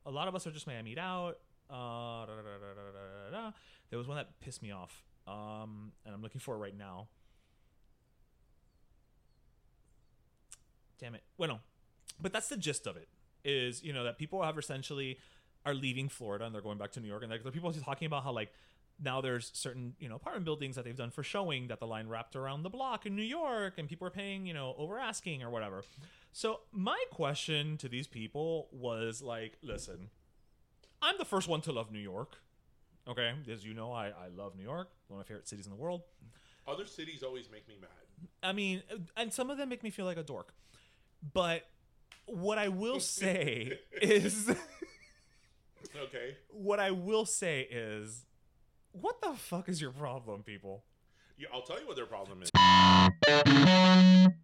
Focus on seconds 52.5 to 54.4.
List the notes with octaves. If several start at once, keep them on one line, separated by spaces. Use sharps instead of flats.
F#2 B5
A4 D5
D3 C#4
F#3 C#5